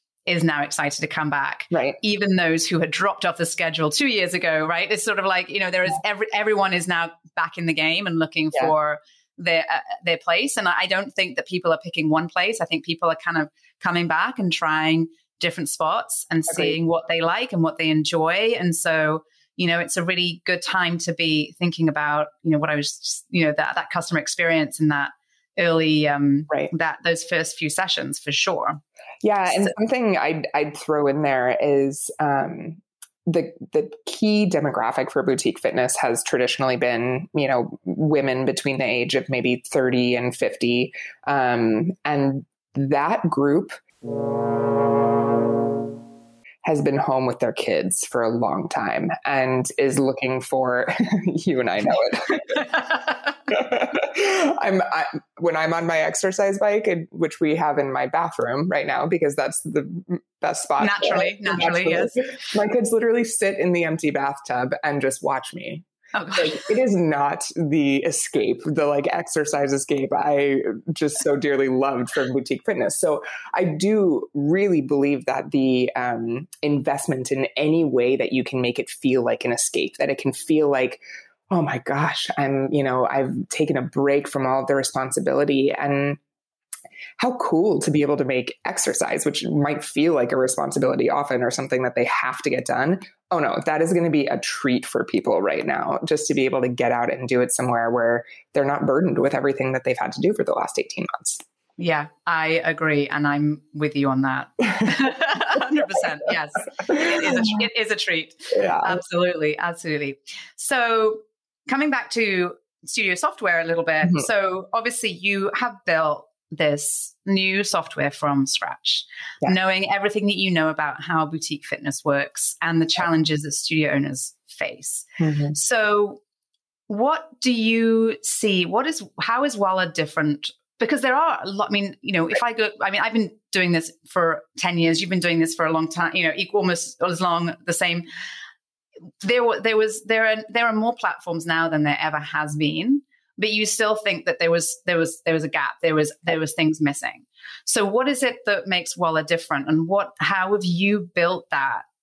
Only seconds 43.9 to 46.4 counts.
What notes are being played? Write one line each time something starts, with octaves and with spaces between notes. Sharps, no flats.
A#2 C#3